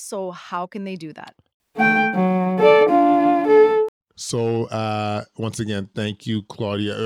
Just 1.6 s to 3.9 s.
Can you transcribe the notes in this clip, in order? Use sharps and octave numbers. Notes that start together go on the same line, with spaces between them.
A3 G5
F#3
A4 D5
D4 F4
A4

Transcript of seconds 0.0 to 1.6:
So, how can they do that?